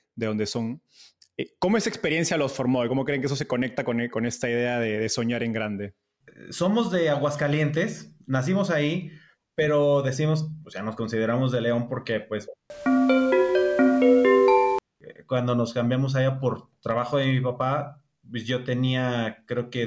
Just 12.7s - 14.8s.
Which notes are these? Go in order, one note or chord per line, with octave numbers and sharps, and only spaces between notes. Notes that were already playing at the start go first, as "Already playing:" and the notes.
Already playing: D5
C4
C5
F#4
D5
C4
B4
G4
A5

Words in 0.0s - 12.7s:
donde son. Eh, ¿Cómo esa experiencia los formó y cómo creen que eso se conecta con, con esta idea de, soñar en grande? Somos de Aguascalientes, nacimos ahí, pero decimos, pues ya nos consideramos de León porque pues